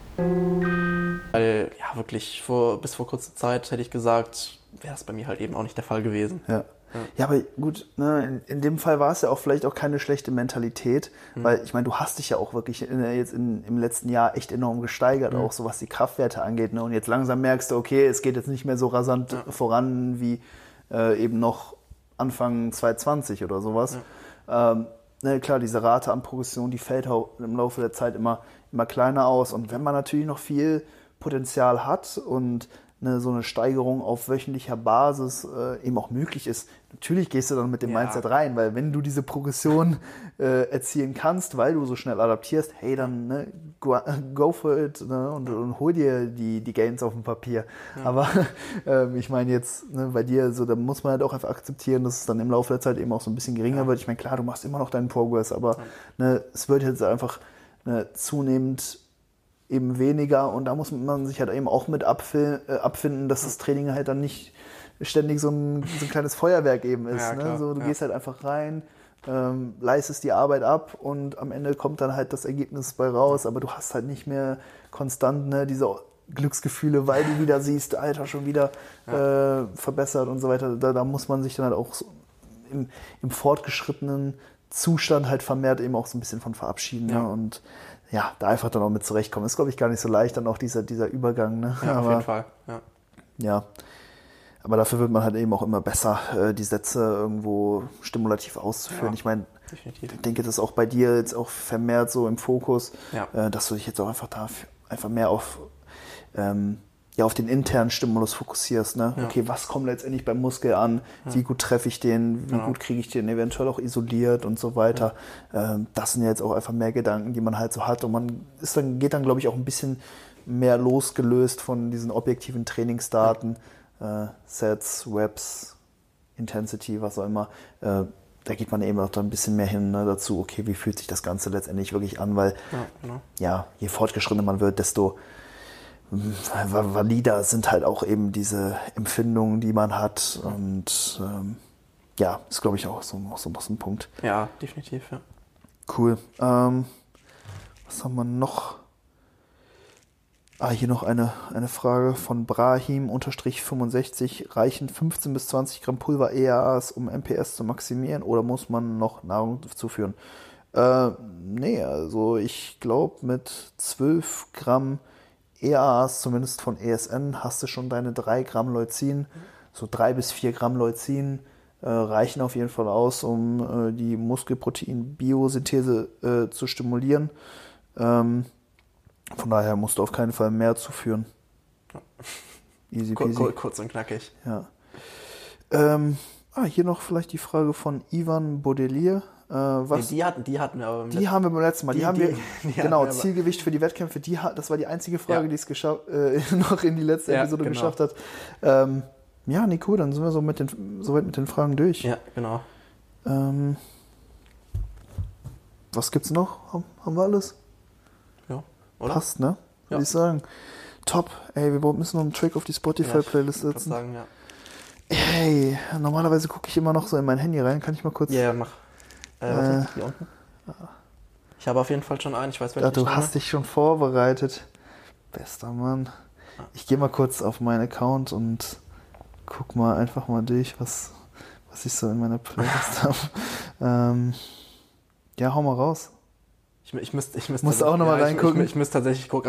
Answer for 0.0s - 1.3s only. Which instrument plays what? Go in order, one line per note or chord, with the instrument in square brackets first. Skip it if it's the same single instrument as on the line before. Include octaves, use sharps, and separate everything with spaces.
[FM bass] F3 [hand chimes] F#4
[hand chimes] D#6 G6 A#6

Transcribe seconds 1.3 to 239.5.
Weil, ja, wirklich, vor, bis vor kurzer Zeit hätte ich gesagt, wäre das bei mir halt eben auch nicht der Fall gewesen. Ja. Ja. ja, aber gut, ne, in, in, dem Fall war es ja auch vielleicht auch keine schlechte Mentalität, mhm. weil ich meine, du hast dich ja auch wirklich in, jetzt in, im letzten Jahr echt enorm gesteigert, mhm. auch so was die Kraftwerte angeht. Ne? Und jetzt langsam merkst du, okay, es geht jetzt nicht mehr so rasant ja. voran wie äh, eben noch Anfang 2020 oder sowas. Ja. Ähm, ne, klar, diese Rate an Progression, die fällt auch im Laufe der Zeit immer, immer kleiner aus. Und wenn man natürlich noch viel Potenzial hat und eine, so eine Steigerung auf wöchentlicher Basis äh, eben auch möglich ist. Natürlich gehst du dann mit dem ja. Mindset rein, weil wenn du diese Progression äh, erzielen kannst, weil du so schnell adaptierst, hey, dann ne, go, go for it ne, und, und, hol dir die, die Gains auf dem Papier. Ja. Aber äh, ich meine jetzt ne, bei dir, so da muss man halt auch einfach akzeptieren, dass es dann im Laufe der Zeit eben auch so ein bisschen geringer ja. wird. Ich meine, klar, du machst immer noch deinen Progress, aber ne, es wird jetzt einfach ne, zunehmend eben weniger und da muss man sich halt eben auch mit äh, abfinden, dass das Training halt dann nicht ständig so ein, so ein kleines Feuerwerk eben ist. Ja, ne? so, du ja. gehst halt einfach rein, ähm, leistest die Arbeit ab und am Ende kommt dann halt das Ergebnis bei raus, aber du hast halt nicht mehr konstant ne, diese Glücksgefühle, weil du wieder siehst, Alter, schon wieder ja. äh, verbessert und so weiter. Da, da, muss man sich dann halt auch so im, im, fortgeschrittenen Zustand halt vermehrt eben auch so ein bisschen von verabschieden. Ja. Ne? Und ja, da einfach dann auch mit zurechtkommen. Ist, glaube ich, gar nicht so leicht, dann auch dieser, dieser Übergang. Ne? Ja, Aber, auf jeden Fall. Ja. ja. Aber dafür wird man halt eben auch immer besser, äh, die Sätze irgendwo stimulativ auszuführen. Ja, ich meine, ich denke, das ist auch bei dir jetzt auch vermehrt so im Fokus, ja. äh, dass du dich jetzt auch einfach da einfach mehr auf ähm, ja auf den internen Stimulus fokussierst. Ne? Ja. Okay, was kommt letztendlich beim Muskel an? Ja. Wie gut treffe ich den? Wie genau. gut kriege ich den eventuell auch isoliert und so weiter? Ja. Ähm, das sind jetzt auch einfach mehr Gedanken, die man halt so hat. Und man ist dann, geht dann, glaube ich, auch ein bisschen mehr losgelöst von diesen objektiven Trainingsdaten, äh, Sets, Webs, Intensity, was auch immer. Äh, da geht man eben auch dann ein bisschen mehr hin ne, dazu, okay, wie fühlt sich das Ganze letztendlich wirklich an, weil ja, genau. ja je fortgeschrittener man wird, desto valider sind halt auch eben diese Empfindungen, die man hat. Und ähm, ja, ist, glaube ich, auch so, auch so, so ein Punkt. Ja, definitiv, ja. Cool. Ähm, was haben wir noch? Ah, hier noch eine, eine Frage von Brahim-65. Reichen 15 bis 20 Gramm Pulver EAAs, um MPS zu maximieren oder muss man noch Nahrung zuführen? Äh, nee, also ich glaube mit 12 Gramm EAAs, zumindest von ESN, hast du schon deine 3 Gramm Leucin. So 3 bis 4 Gramm Leucin äh, reichen auf jeden Fall aus, um äh, die Muskelprotein-Biosynthese äh, zu stimulieren. Ähm, von daher musst du auf keinen Fall mehr zuführen. Easy peasy. Kur kurz und knackig. Ja. Ähm, ah, hier noch vielleicht die Frage von Ivan Baudelier. Äh, was, nee, die, hatten, die hatten wir aber Die haben wir beim letzten Mal. Die, die haben die, wir, die genau, Zielgewicht für die Wettkämpfe, die, das war die einzige Frage, ja. die es äh, noch in die letzte ja, Episode genau. geschafft hat. Ähm, ja, cool, dann sind wir so mit den, soweit mit den Fragen durch. Ja, genau. Ähm, was gibt's noch? Haben, haben wir alles? Ja, oder? Passt, ne? Würde ja. ich sagen. Top. Ey, wir müssen noch einen Track auf die Spotify-Playlist ja, setzen. Sagen, ja. Hey, normalerweise gucke ich immer noch so in mein Handy rein. Kann ich mal kurz. Ja, mach. Äh, warte, hier unten. Ich habe auf jeden Fall schon einen. Ich weiß, welchen ja, Du hast dich schon vorbereitet. Bester Mann. Ich gehe mal kurz auf meinen Account und guck mal einfach mal durch, was, was ich so in meiner Playlist habe. Ähm, ja, hau mal raus. Ich, ich müsste, ich müsste Musst auch nochmal ja, reingucken. Ich, ich, ich müsste tatsächlich gucken.